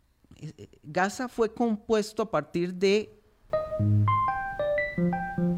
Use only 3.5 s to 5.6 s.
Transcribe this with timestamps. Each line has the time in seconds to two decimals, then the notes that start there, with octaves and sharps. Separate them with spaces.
3.53 D#5
3.80 G#2
4.08 C6
4.28 G5
4.59 D5
4.78 B6
4.98 F3
5.13 G5
5.38 F3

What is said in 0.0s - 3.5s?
eh, eh, Gaza fue compuesto a partir de